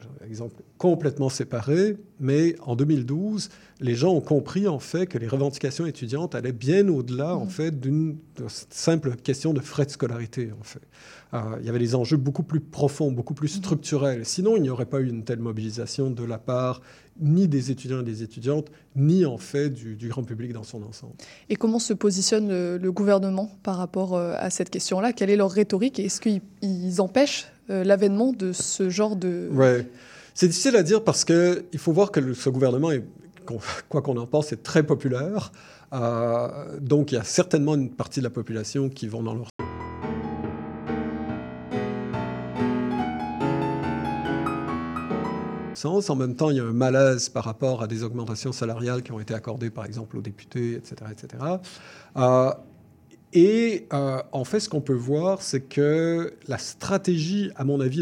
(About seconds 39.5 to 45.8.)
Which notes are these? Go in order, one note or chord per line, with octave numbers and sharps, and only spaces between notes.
E1 B5
B5
D#2 D#3 A3 A5
G#5
E1
D#2 D#3 A3
B1
B2 G#3 B3
B1 A5
B2 G#3 B3 A5
G#5
D#2 F#5
G#5
C#3 E3 A5
A5
D#2 A5
G#5
C#3 E3 F#6
D#6
E2 C#6
D#6
D#3 F#3 A3
B5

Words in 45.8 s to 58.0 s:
sens. En même temps, il y a un malaise par rapport à des augmentations salariales qui ont été accordées, par exemple, aux députés, etc., etc. Euh, et euh, en fait, ce qu'on peut voir, c'est que la stratégie, à mon avis,